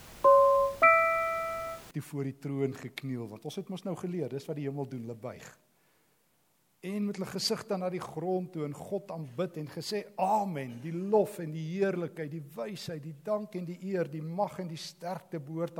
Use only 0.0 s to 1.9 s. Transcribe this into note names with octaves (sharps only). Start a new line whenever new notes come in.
C#5 C6
E5 D#6 E6 B6 D7